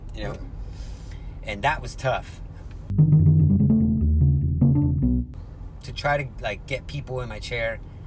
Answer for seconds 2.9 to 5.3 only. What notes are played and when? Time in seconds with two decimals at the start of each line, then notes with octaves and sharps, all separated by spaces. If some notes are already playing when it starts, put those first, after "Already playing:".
Already playing: G1
2.98 D3 D#3
3.12 D#3
3.19 F#2
3.26 D#3
3.39 E1 D3
3.50 G3
3.59 C#3 G#3
3.70 A3
3.80 E1
4.01 D#2
4.21 C#3
4.41 E1
4.61 C#3 A#3
4.75 D4
4.82 E1
5.02 B1 B3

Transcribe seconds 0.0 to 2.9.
you know, and that was tough